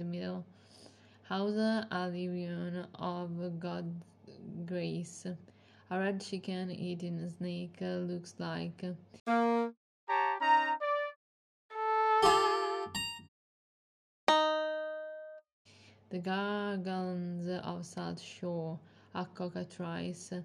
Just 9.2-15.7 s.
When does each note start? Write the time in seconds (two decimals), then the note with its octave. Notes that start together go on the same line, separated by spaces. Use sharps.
9.28 A#3
10.09 G4 C#5 A5 A#5
10.41 C#4 D#4 A#5
10.82 D5
11.75 A4
12.23 F4 G4
12.95 A#5
14.28 D#4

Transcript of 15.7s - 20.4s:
the Gargalens of Salt Shore, a cockatrice,